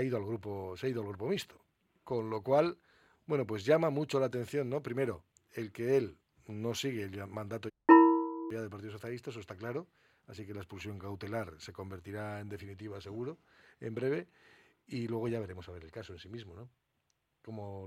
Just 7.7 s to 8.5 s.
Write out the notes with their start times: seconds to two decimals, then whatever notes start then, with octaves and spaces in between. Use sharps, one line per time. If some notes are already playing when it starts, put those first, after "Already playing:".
7.89 E4 A#4 B5